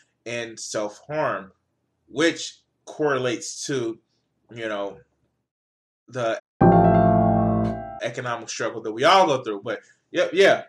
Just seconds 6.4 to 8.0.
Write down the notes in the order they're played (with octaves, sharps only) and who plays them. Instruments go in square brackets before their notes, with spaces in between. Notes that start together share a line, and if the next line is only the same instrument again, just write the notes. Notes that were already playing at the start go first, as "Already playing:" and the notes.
[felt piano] A1 A2 F3 A3 [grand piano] G5
[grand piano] F5
E5
F5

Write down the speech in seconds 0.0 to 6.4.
and self harm, which correlates to, you know, the